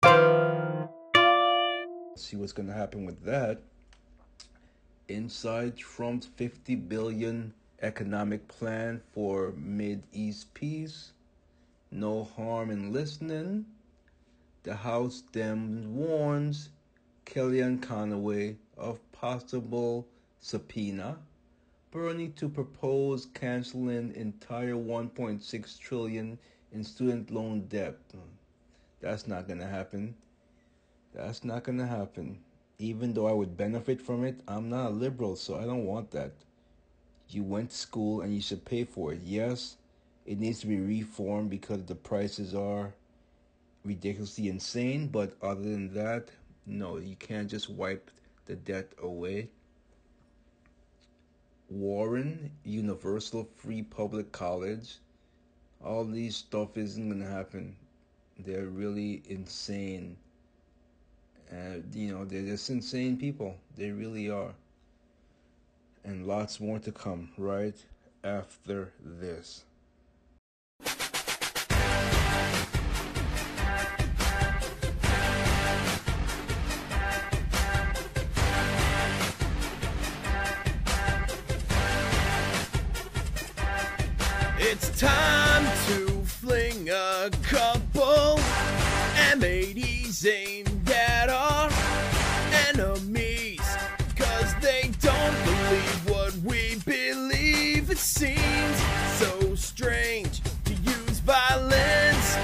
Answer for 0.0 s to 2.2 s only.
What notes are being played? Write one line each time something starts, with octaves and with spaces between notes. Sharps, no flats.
D#3 F3 E4 B4 C5 F5 D6
F4 D5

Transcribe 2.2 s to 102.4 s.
see what's going to happen with that. Inside Trump's 50 billion economic plan for Mid East peace. No harm in listening. The House Dems warns Kellyanne Conway of possible subpoena. Bernie to propose canceling entire 1.6 trillion in student loan debt. Hmm, that's not going to happen. That's not going to happen. Even though I would benefit from it, I'm not a liberal, so I don't want that. You went to school and you should pay for it. Yes, it needs to be reformed because the prices are ridiculously insane, but other than that, no, you can't just wipe the debt away. Warren, Universal Free Public College, all these stuff isn't going to happen. They're really insane. Uh, you know, they're just insane people. They really are. And lots more to come right after this. It's time to fling a couple M80s aimed at our enemies. Cause they don't believe what we believe. It seems so strange to use violence